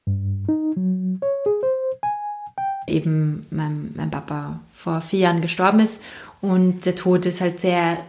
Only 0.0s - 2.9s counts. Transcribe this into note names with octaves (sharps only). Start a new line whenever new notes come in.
G2
D#4
F#3
C#5
G#4
C5
G#5
G5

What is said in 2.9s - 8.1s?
eben mein, mein Papa vor vier Jahren gestorben ist und der Tod ist halt sehr